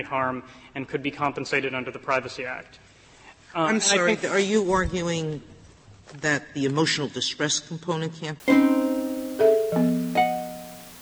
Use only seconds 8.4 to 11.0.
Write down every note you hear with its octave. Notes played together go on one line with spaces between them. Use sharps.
C4 C#4 D#4 C5
G#4 A4 E5
F3 B3
D#5 F#5